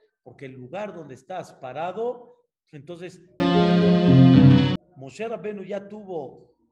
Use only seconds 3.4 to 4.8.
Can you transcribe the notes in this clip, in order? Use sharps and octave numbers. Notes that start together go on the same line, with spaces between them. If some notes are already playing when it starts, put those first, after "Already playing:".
Already playing: F3 C#4
G#3
G#3
C3
G2 C#3
F#3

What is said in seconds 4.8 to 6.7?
Moshe Rabbenu ya tuvo